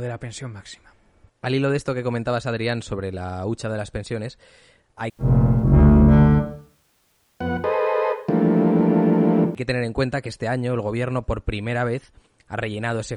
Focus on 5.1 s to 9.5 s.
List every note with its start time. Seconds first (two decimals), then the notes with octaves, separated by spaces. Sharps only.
5.22 F1 A#2
5.67 F#1 D2
6.09 D3
7.40 F2 B3 F#5
7.64 G#4 A4 B4 C5 D#5
8.28 E3 F3 G3 A3 A#3 D4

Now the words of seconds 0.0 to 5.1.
de la pensión máxima. Al hilo de esto que comentabas, Adrián, sobre la hucha de las pensiones, hay